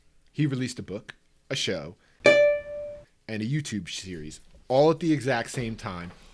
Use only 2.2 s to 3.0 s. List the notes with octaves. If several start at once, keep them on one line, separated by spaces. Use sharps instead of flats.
D5